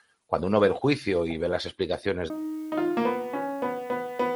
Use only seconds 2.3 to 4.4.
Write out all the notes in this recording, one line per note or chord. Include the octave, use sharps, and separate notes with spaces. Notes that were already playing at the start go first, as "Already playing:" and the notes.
Already playing: D#4
D#4
F4
A#3
B3
C#4
B3
B3
B3